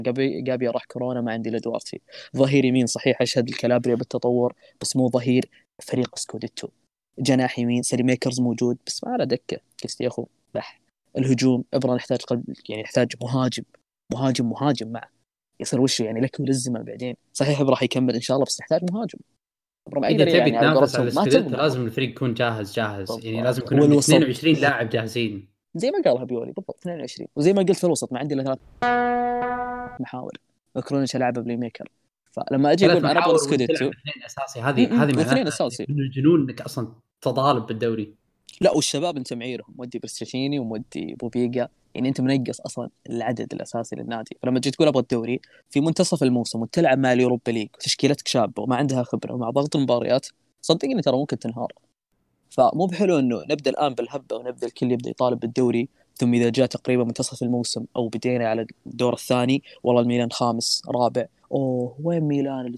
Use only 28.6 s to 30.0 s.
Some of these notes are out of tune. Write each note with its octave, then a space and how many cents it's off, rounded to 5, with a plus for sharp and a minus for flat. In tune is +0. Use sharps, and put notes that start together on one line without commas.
B3 -30
B3 -5